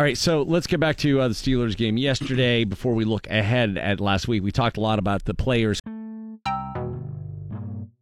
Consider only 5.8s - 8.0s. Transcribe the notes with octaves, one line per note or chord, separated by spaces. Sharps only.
A3
C2 G5 A#5 E6
G#1 E2 B2 G#3
G1
G2 A#2 A#3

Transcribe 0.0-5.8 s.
right, so let's get back to uh, the Steelers game yesterday. Before we look ahead at last week, we talked a lot about the players'